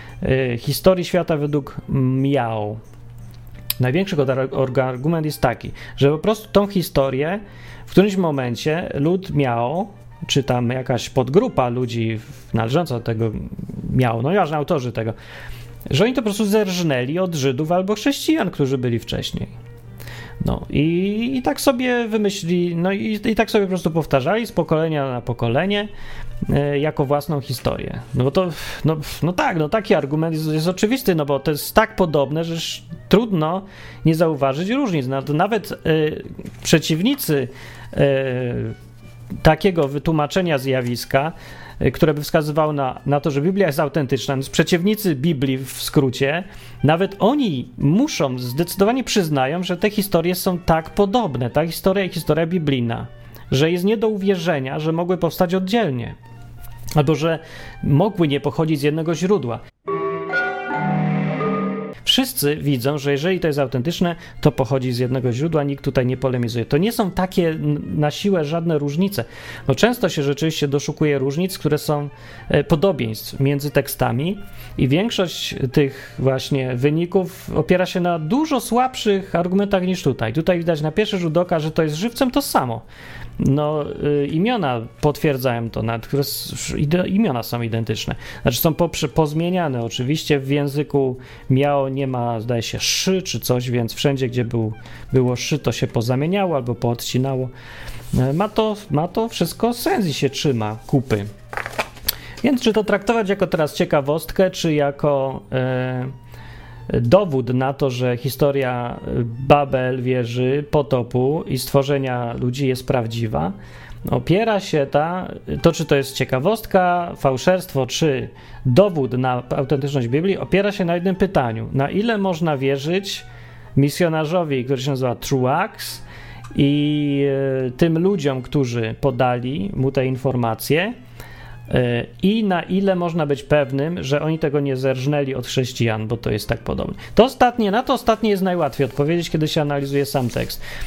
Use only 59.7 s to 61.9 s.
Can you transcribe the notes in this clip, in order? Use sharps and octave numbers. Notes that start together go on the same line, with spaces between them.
E3 G4
G4 C5 F#5
D#3 G3 C4 D#4 F#5
A4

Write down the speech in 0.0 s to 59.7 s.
yy, historii świata według Miao. Największy kontrargument jest taki, że po prostu tą historię w którymś momencie lud Miao, czy tam jakaś podgrupa ludzi należąca do tego Miao, no i autorzy tego, że oni to po prostu zerżnęli od Żydów albo chrześcijan, którzy byli wcześniej. No i, i tak sobie wymyślili, no i, i tak sobie po prostu powtarzali z pokolenia na pokolenie e, jako własną historię. No bo to, no, no tak, no taki argument jest, jest oczywisty, no bo to jest tak podobne, że trudno nie zauważyć różnic. Nawet e, przeciwnicy e, takiego wytłumaczenia zjawiska które by wskazywało na, na to, że Biblia jest autentyczna. Więc przeciwnicy Biblii w skrócie, nawet oni muszą, zdecydowanie przyznają, że te historie są tak podobne, ta historia i historia biblijna, że jest nie do uwierzenia, że mogły powstać oddzielnie albo że mogły nie pochodzić z jednego źródła.